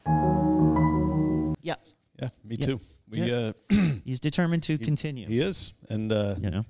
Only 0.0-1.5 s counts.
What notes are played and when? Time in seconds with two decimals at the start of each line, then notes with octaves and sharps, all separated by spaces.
0.06 D#2 G#5
0.23 F#3
0.40 D#3
0.58 D#2
0.75 D#2 B5
0.94 F#3
1.11 D#3
1.29 D#2